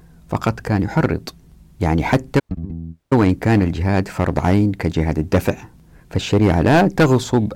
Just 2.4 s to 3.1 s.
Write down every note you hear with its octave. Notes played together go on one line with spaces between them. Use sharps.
F#2
E2
G2
E2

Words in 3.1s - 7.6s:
وإن كان الجهاد فرض عين كجهاد الدفع. فالشريعة لا تغصب